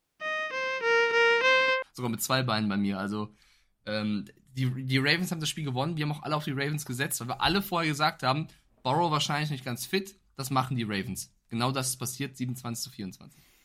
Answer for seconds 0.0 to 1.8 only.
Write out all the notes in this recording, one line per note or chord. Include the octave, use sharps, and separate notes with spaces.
D#5
C5
A#4
A#4
C5